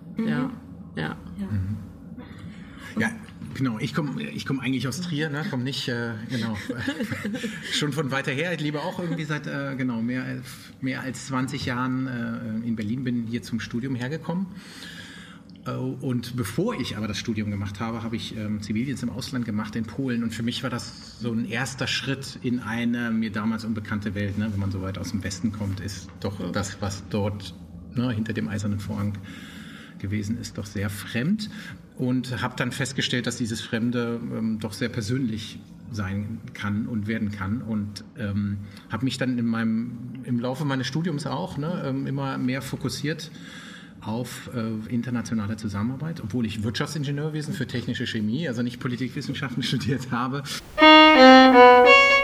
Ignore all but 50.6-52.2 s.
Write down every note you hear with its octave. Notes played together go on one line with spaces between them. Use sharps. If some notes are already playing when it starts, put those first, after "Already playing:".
D#4
C4
B3
C#5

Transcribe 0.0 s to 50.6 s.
Mhm. Ja, ja. ja. Mhm. Ja, genau. Ich komme ich komm eigentlich aus Trier, ne? komme nicht, äh, genau, schon von weiter her. Ich lebe auch irgendwie seit, äh, genau, mehr, mehr als 20 Jahren äh, in Berlin, bin hier zum Studium hergekommen. Äh, und bevor ich aber das Studium gemacht habe, habe ich ähm, Zivildienst im Ausland gemacht in Polen. Und für mich war das so ein erster Schritt in eine mir damals unbekannte Welt. Ne? Wenn man so weit aus dem Westen kommt, ist doch das, was dort ne, hinter dem eisernen Vorhang gewesen ist, doch sehr fremd und habe dann festgestellt, dass dieses Fremde ähm, doch sehr persönlich sein kann und werden kann und ähm, habe mich dann in meinem im Laufe meines Studiums auch ne, ähm, immer mehr fokussiert auf äh, internationale Zusammenarbeit, obwohl ich Wirtschaftsingenieurwesen für technische Chemie, also nicht Politikwissenschaften studiert habe,